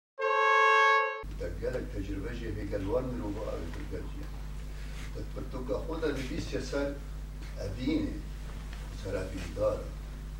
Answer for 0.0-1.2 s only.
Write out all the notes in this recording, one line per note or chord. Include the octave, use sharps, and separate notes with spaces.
A4 C5 C#5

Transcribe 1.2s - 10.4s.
تقالك تجربة جي هيك الوان من وبقى بترجع تتبرتوك خدا نبيس يسال أبيني سرابي دار